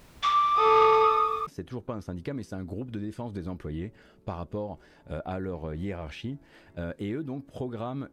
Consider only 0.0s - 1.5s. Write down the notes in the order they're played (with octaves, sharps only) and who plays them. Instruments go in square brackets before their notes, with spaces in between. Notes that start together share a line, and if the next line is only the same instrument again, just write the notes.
[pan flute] D6
[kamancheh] A4 D#6